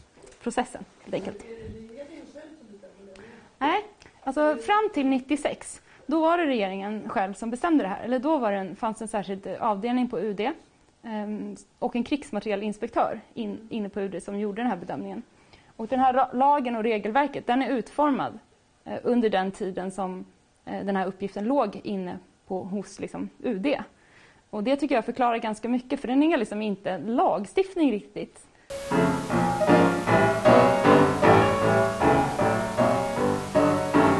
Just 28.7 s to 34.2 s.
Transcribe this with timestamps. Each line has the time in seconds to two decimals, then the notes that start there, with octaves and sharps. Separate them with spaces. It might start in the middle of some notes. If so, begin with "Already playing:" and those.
Already playing: C#5
28.91 F2 C#3 F3 A3
29.30 B1 A#2 F3
29.60 D#5
29.67 G#2 F3 A#3 C#4 F4 D5
30.07 A#1 A2 E3 G3
30.45 C2 A#2 F#3 B3 C#5 D#5
30.84 G#1 F#2 D3 G3 B3
31.22 A1 G2 E3 A3 D5
31.42 C#5
31.61 A2 E3 G3
32.00 E1 D2 C#3 E3 A3
32.39 A1 A2 F#3 A3 D5
32.77 C2 A#2 F#3 C#5 D#5
33.16 G2 D3 G3 B3
33.55 G2 D3 F#3 C#5 D#5
33.94 G2 D#3 F#3 A3 C#4